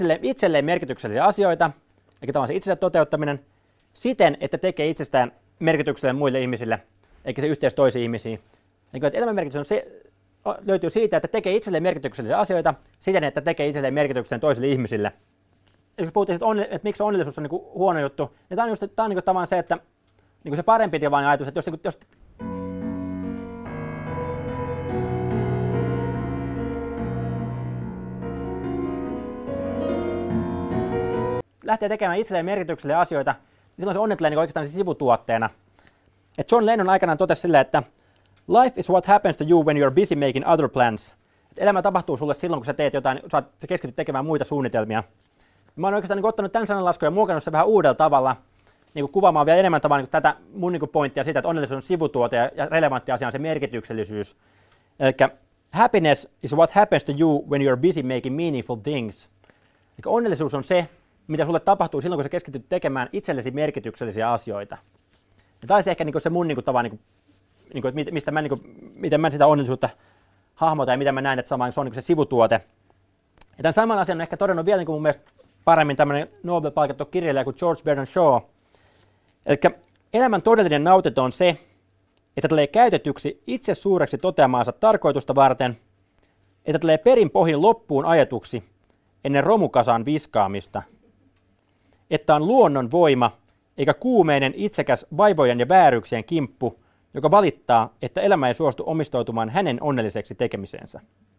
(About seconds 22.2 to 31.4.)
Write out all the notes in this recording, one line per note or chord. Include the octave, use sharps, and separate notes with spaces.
F#2 B4
F#2
A#3
G#1
F1 B4
F1 B4
B1 F#4
B1 G#4
C#2 A#4
C#2
A#3
B1
B1
B1
C#2 A#4
F#4
C#2 F4
D#4
G#3 B3
F#1 C#4
A#3
B3
C#4
D#4
A#3 F4
F2
A#1 F#4
A#4
A#1 B4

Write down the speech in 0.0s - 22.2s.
itselleen merkityksellisiä asioita, eli tavallaan se itsensä toteuttaminen, siten, että tekee itsestään merkityksellinen muille ihmisille, eikä se yhteys toisiin ihmisiin. Eli että elämän merkitys on se, löytyy siitä, että tekee itselleen merkityksellisiä asioita siten, että tekee itselleen merkityksellisen toisille ihmisille. Jos puhuttiin, että, että miksi onnellisuus on niin kuin huono juttu, niin tämä on, just, tämä on niin kuin tavallaan se, että niin kuin se parempi tilanne ajatus, että jos, niin jos